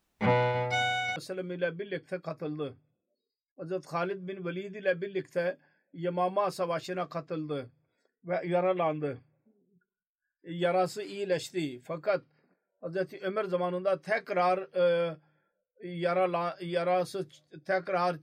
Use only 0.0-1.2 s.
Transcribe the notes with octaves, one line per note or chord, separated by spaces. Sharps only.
B2
F#5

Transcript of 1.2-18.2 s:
ve sellem ile birlikte katıldı. Hazret Khalid bin Velid ile birlikte Yamama savaşına katıldı ve yaralandı yarası iyileşti. Fakat Hz. Ömer zamanında tekrar e, yara, yarası tekrar